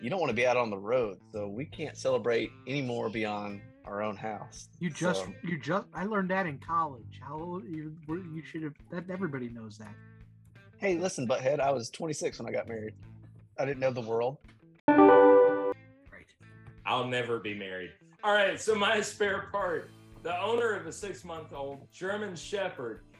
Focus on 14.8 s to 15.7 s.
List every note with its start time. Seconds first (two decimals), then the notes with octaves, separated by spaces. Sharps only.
14.88 D4
14.98 G4
15.09 B4